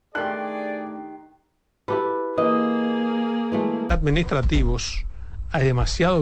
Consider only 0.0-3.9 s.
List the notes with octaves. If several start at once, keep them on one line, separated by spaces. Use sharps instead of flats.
D#3 A3 D4 G4 G#4 D5 C6 F#6
E4 G4 A4 B4
E3 A#3 G#4 D#5
E3 G#3 A3